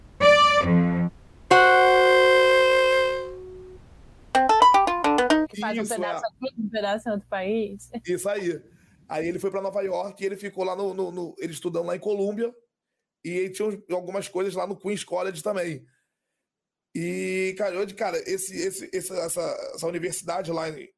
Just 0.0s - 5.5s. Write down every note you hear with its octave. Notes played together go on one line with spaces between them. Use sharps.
D5
F2
F#4 C5 F#5
C4
A4
B5
G4
F4
D3
B3
D#4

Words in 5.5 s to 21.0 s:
Que faz Isso, um pedaço é. aqui, um pedaço em outro país. Isso aí. Aí ele foi para Nova York e ele ficou lá no, no, no, ele estudando lá em Colômbia e ele tinha algumas coisas lá no Queen's College também. E, cara, de cara, esse, esse, essa, essa universidade lá